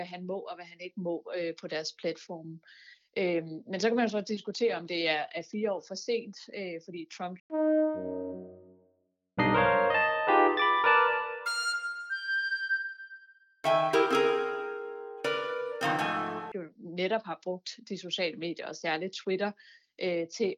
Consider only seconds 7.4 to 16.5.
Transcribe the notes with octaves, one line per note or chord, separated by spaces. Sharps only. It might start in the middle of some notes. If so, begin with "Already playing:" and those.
D#4
F#2
B1 G2 D4 D#4 D#5 C7
A#4 C5 C#5 F5
D#5 A5
D#4 F4 G4 G#4 B4
B5 D6 A6
A#4 B4 D5 A5
F6
G6
D#3 E5 G5 G#5
E4 G4 G#4 A#4
C4 G#4 A#4
A#4 B4 D5
B2 D#3 F3 C4
G#2 F3 A3 G#5